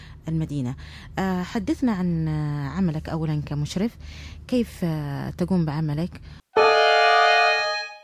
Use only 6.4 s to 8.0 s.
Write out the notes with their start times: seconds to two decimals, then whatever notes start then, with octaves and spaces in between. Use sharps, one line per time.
6.57 A4 D5 D#5 F5 F#5 G#5